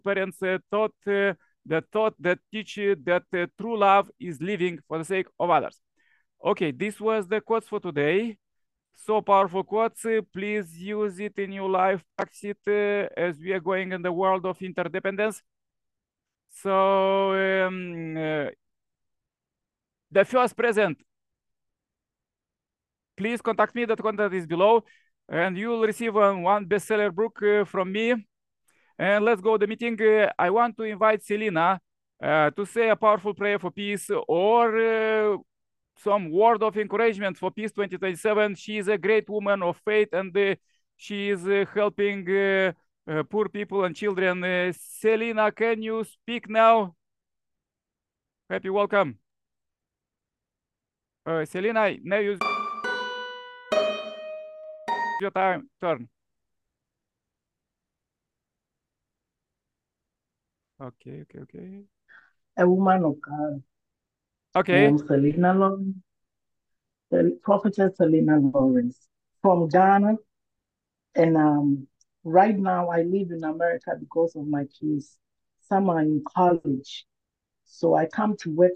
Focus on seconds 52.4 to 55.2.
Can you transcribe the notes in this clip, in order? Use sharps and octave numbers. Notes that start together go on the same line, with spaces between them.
D6
B4
D#5
A#5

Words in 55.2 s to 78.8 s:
your time turn. Okay, okay, okay. a woman of God. Okay. Lawrence, the prophetess Selena Lawrence from Ghana. And um, right now I live in America because of my kids. Some are in college. So I come to work